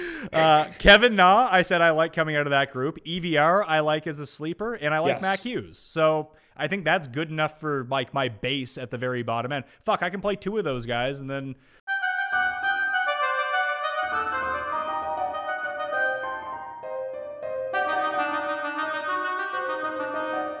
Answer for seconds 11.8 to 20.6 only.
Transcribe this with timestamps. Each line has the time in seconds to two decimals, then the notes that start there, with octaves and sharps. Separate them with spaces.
11.88 G5
12.02 F#5
12.17 G5
12.32 F#5 D6 F#6
12.63 G5 D#6 G6
12.93 F#5
13.07 D5
13.22 C5
13.37 D5
13.53 F#5
13.68 D5
13.83 D#5
13.97 F#5
14.03 G6
14.12 A4 D6 F#6
14.32 C5 F#6
14.42 C6 D#6
14.53 D5
14.72 D#5 A#5 D6
14.88 G5 A#5
15.02 D#5 G5
15.17 D5 F#5
15.33 D#5
15.48 F#5
15.63 D5 F#5
15.79 D#5
15.84 D5
15.93 C5 D#5 G5
16.23 A5 C6
16.42 C6
16.52 G5 A#5
16.83 C5 D#5
17.13 D5
17.43 C5 D#5
17.73 G4 D5 F#5
17.88 D#4
17.93 D5 F#5
18.03 D#4
18.13 D5 F#5
18.18 D4
18.33 D#4 D5
18.48 D#4
18.63 D4
18.78 D#4
18.83 D#5
18.93 D#4 D5
19.09 F#4
19.24 F#4
19.38 G4
19.53 F#4 C5
19.68 D#4
19.83 D#4 C5 D#5
19.99 D4
20.14 D#4 C5 D#5
20.33 D5 F#5